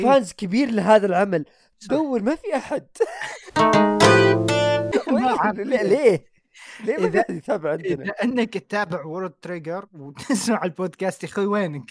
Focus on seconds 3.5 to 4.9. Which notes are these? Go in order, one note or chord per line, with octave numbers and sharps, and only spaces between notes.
A3 D#4
G#3 D#4
A2 F3 E4 G4 A#4 B4
D4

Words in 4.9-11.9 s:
ليه ليه ليه ما في يتابع عندنا إذا إنك تتابع World Trigger وتسمع البودكاست يا أخوي وينك؟